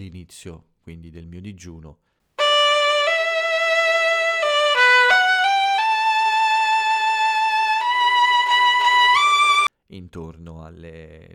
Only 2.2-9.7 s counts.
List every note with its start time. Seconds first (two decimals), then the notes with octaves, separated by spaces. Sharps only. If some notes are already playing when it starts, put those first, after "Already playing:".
2.39 D5
3.06 E5
4.42 D5
4.76 B4
5.10 F#5
5.44 G5
5.78 A5
7.81 B5
8.48 B5
8.83 B5
9.16 D6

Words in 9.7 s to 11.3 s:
intorno alle